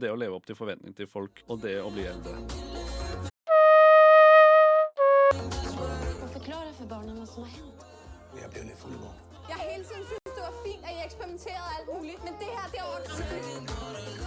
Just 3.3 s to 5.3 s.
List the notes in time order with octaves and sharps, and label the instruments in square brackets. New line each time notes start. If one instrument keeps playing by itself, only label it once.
[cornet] D#5
C#5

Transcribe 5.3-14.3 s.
Og forklare for barna hva som har hendt. Jeg bliver lidt fuld i går. Jeg har hele tiden syntes, det var fint, at jeg eksperimenterede alt mulig, men det her, det er åndssvagt.